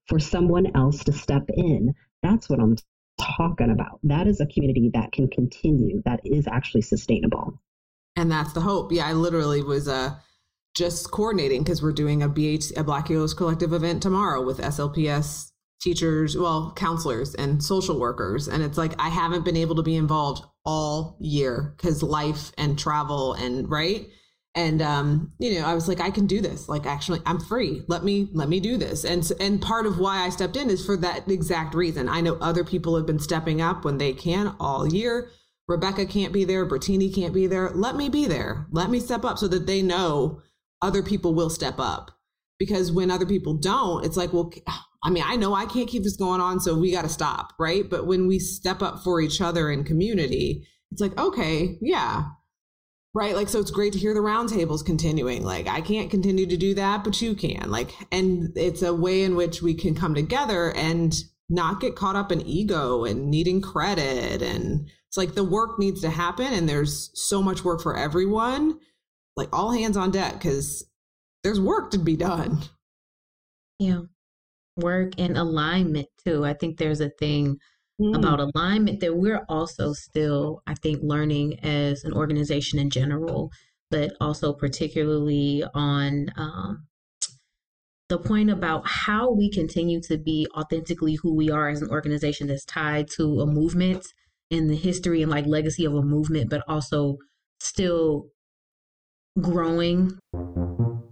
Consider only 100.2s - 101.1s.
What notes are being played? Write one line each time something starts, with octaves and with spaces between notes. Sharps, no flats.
F2
F2
A#2